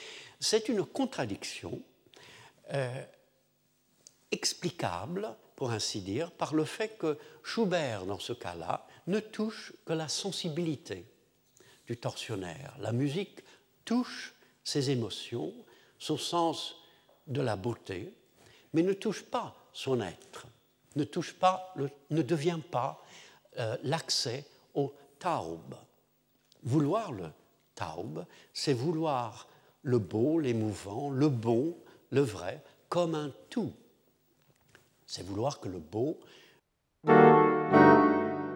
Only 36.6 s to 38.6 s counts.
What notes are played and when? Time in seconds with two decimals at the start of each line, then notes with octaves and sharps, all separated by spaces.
37.07 D#3 G3 A#3 F#4 A4
37.70 G2 D3 A3 D#4 F#4